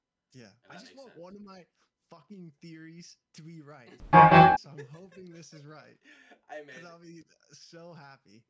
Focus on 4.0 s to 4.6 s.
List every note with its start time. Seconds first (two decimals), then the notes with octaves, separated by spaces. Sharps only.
4.13 D#3 F3 G#5
4.31 E3 F#3 G5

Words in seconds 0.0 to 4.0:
Yeah. I just want sense. one of my fucking theories to be right.